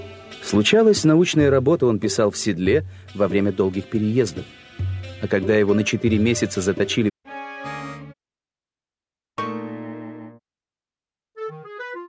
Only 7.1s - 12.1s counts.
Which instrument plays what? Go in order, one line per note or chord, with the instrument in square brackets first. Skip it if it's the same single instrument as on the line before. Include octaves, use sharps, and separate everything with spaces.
[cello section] C#4 [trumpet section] G#4 D5 G#5
[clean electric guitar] D2 D3 [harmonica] A#3 D#5
[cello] A#2 [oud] A3 D#4 A#4 [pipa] C#6
[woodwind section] A4
D#3
G#4
B4
F4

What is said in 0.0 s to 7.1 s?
Случалось, научные работы он писал в седле во время долгих переездов. А когда его на четыре месяца заточили